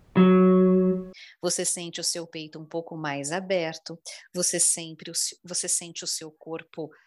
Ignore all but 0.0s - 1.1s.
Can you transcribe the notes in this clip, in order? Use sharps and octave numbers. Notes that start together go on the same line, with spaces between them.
F#3